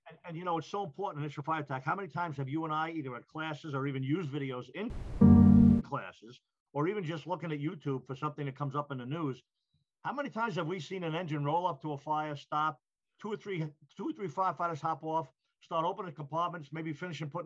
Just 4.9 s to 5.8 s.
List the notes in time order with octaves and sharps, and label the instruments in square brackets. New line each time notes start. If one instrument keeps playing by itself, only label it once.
[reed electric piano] F#2 D3 G3 A#3